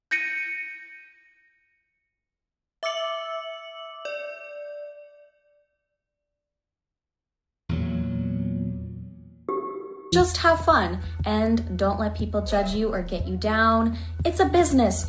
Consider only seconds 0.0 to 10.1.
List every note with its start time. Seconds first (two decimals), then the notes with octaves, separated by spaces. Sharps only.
0.11 G6 A#6 C#7 D#7
2.83 E5 D6 E6 C#7 F#7
4.05 D5
7.69 E2 A#2 F#3
9.49 G4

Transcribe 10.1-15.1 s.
Just have fun and don't let people judge you or get you down. It's a business.